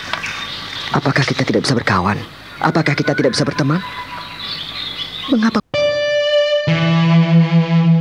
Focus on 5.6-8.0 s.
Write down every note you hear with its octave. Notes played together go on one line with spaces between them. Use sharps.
D5
E3